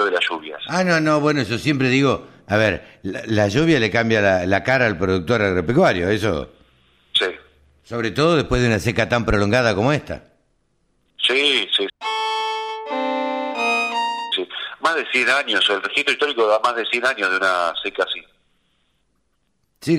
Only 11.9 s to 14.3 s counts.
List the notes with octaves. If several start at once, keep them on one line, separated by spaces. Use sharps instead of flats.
A4 C#6
C4 D4
A#3 D#6
A#5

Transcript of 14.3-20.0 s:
sí. Más de 100 años, el registro histórico da más de 100 años de una seca así. Sí,